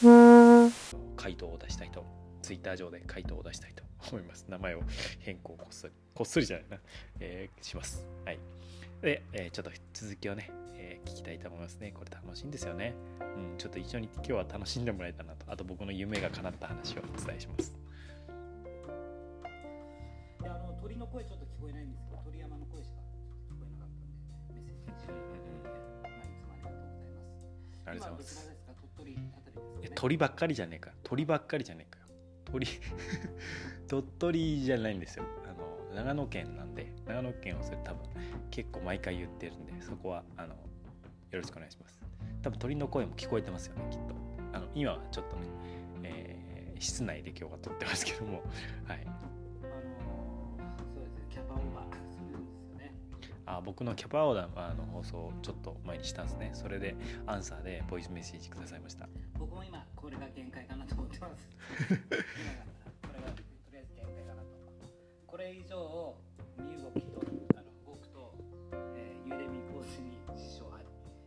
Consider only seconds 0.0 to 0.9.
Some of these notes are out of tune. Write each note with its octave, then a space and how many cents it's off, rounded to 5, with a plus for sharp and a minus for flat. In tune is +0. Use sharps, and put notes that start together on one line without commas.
A#3 +30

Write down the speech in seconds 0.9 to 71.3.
回答を出したいと思いますツイッター上で回答を出したいと思います。名前を変更こっそり。こっそりじゃないな、えー、します。はい。で、えー、ちょっと続きをね、えー、聞きたいと思いますね。これ楽しいんですよね。うんちょっと一緒に今日は楽しんでもらえたなと。あと僕の夢が叶った話をお伝えします。いやあの鳥の声ちょっと聞こえないんですけど鳥山の声しか聞こえなかったんでメッセージ。一緒に、まあ、いつもありがとうございます。ありがとうございます鳥ばっかりじゃねえか。鳥ばっかりじゃねえか鳥鳥取じゃないんですよ。あの長野県なんで長野県をそれ多分結構毎回言ってるんでそこはあのよろしくお願いします。多分鳥の声も聞こえてますよねきっと。あの今はちょっとね、えー、室内で今日は撮ってますけども。はい。あ僕のキャパオーダーの放送をちょっと前にしたんですね。それでアンサーでボイスメッセージくださいました。僕も今これが限界かなと思ってます。これがとりあえず限界かなと。これ以上身動きとあの僕と、えー、ユーデミコースに支障あり